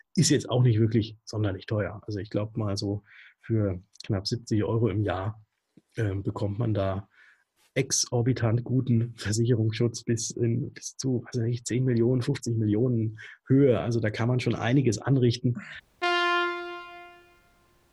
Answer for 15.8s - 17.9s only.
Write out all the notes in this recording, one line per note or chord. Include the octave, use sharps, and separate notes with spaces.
F4